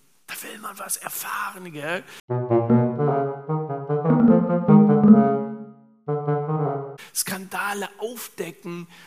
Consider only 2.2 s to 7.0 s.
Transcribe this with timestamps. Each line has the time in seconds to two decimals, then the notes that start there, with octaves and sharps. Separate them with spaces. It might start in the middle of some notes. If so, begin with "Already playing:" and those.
2.30 B2
2.50 A#2
2.69 B2 A#3
2.98 D3
3.09 C#3
3.49 D#3
3.69 C#3
3.89 D3
4.04 E3
4.08 D#3 B3
4.20 A#3
4.28 F3 A3
4.49 F3
4.68 D#3 G#3
4.88 D3
5.04 G#3
5.08 C#3 A3
6.08 D3
6.27 D3
6.48 D#3
6.58 D3
6.67 C#3